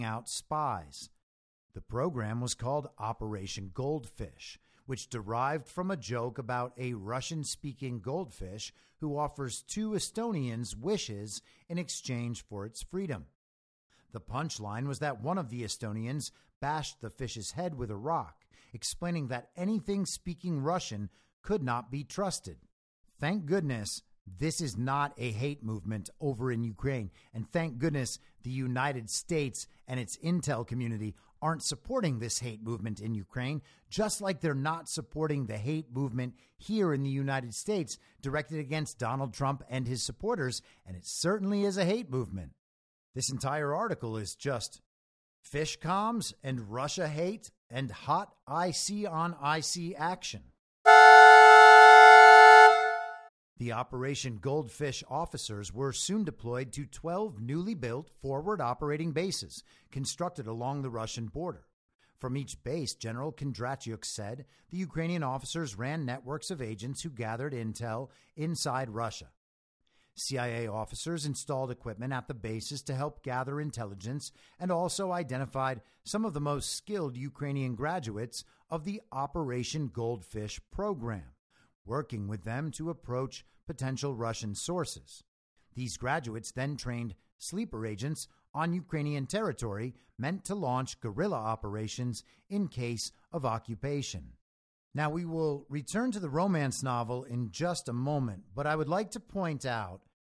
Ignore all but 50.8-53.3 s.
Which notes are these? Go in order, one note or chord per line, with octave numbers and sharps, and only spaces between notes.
A4 F5 F#5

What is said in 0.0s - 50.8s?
out spies. The program was called Operation Goldfish, which derived from a joke about a Russian speaking goldfish who offers two Estonians wishes in exchange for its freedom. The punchline was that one of the Estonians bashed the fish's head with a rock, explaining that anything speaking Russian could not be trusted. Thank goodness this is not a hate movement over in Ukraine. And thank goodness the United States and its intel community aren't supporting this hate movement in Ukraine, just like they're not supporting the hate movement here in the United States directed against Donald Trump and his supporters. And it certainly is a hate movement. This entire article is just fish comms and Russia hate and hot IC on IC action.